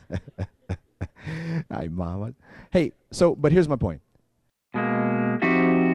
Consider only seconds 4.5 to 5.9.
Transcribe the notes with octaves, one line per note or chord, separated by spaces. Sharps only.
B2 G#3 A#3
F3 C4 D#4 F#4 G4 E5